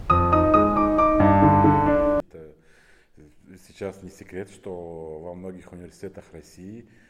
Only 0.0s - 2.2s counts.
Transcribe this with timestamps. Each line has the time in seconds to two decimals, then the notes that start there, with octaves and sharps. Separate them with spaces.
0.10 F2 D#6
0.32 D#4 D#6
0.54 G#3 D#6
0.76 D#4 D6
0.98 D#4 D6
1.20 G2
1.42 D3
1.64 D3
1.86 D4